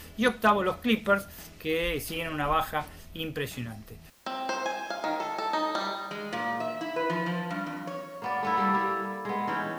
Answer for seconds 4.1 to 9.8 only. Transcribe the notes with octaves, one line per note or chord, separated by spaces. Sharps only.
C4
C5
G#5
F5
D#3
A4
A4
D#4
G3
G#3
A#2
E5
E4
B4
F3
F3
G2
F2
C#5
A#3 B3 D5
A3 B3 E4
G3 A#3 A4
G3 E4
G#3 B3
E3 C#4 D#4 G5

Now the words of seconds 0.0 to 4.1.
Y octavo los Clippers, que siguen una baja impresionante.